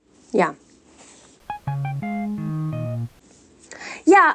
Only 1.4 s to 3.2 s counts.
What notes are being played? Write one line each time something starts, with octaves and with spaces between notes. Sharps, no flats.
G#5
C#3 G#5
G5
G#3 F5
D#3
A#2 D#5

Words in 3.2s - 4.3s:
Yeah.